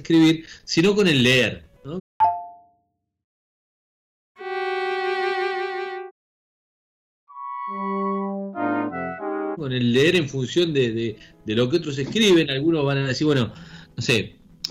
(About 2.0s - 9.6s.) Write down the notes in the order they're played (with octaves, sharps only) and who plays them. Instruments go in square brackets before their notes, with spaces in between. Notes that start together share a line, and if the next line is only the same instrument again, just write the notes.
[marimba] F5 A5
[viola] F#4 G4
[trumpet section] B5 C#6
[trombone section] G3
[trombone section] A2 B3 D4 [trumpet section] D#4 F4
[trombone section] F2 C3 F3 [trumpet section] E5 F#5
[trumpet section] G#3 C#4 [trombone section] D#4 G4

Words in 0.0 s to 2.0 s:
a escribir, sino con el leer, ¿no?